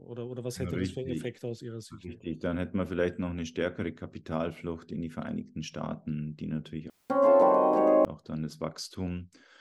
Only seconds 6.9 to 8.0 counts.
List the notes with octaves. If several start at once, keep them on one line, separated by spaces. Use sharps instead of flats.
C4 C#4
F4 A4 C5 E5
D#3 G3 F#4
D#5
G#3 C4 G4 C#5
G#4